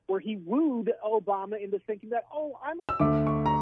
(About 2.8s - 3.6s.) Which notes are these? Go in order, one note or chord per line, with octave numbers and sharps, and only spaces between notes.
E6
D2 D3 A3 D6
C#6
A#5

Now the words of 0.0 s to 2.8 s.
where he wooed Obama into thinking that, oh, I'm